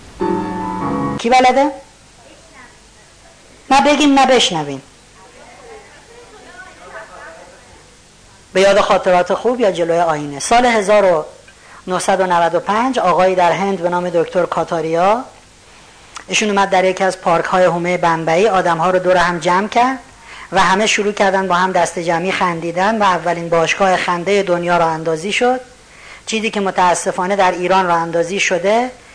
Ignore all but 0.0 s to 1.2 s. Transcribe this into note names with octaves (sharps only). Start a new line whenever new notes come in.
G#2 F#3 A5
A5
B5
F#2 C#3 E3 G#3 C#6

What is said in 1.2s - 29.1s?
کی بلده؟ نه بگیم نه بشنویم. به یاد خاطرات خوب یا جلوی آینه؟ سال 1995 آقایی در هند به نام دکتر کاتاریا ایشون اومد در یکی از پارک های هومه بمبئی آدم ها رو دور هم جمع کرد. و همه شروع کردن با هم دست جمعی خندیدن و اولین باشگاه خنده دنیا را اندازی شد. چیزی که متاسفانه در ایران را اندازی شده